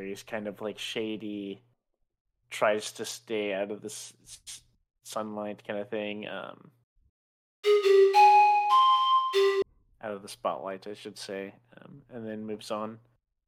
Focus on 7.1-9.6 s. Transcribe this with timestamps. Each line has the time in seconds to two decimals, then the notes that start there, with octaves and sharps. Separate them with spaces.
7.65 G#4
7.83 G4
8.14 G#5
8.70 C6
9.34 G4